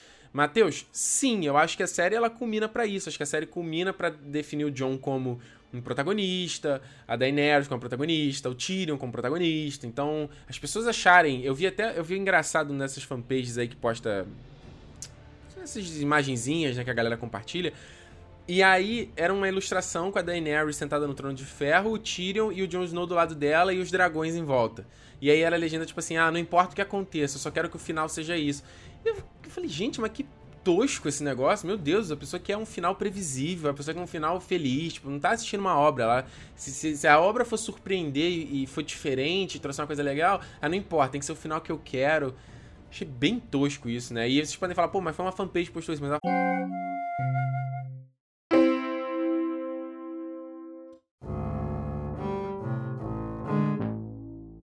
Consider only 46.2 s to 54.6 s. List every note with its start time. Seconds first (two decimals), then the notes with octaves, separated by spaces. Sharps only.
46.24 F#3 C#4 C5 F#5 G5
46.70 F5
47.19 C3
48.51 C4 E4
51.23 G#1 D2
52.17 G3
52.60 A2 C3
52.99 A1
53.45 D3 G#3
53.79 A1